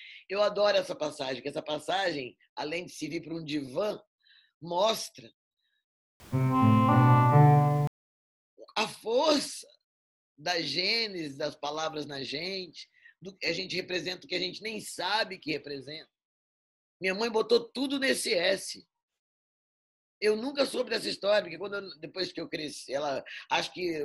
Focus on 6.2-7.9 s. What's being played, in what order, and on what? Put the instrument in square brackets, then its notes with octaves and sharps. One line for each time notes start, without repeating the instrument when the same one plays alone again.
[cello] C3
[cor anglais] C4
[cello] A2
[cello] B2 [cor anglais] D4
[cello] D3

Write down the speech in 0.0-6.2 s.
Eu adoro essa passagem, que essa passagem, além de servir para um divã, mostra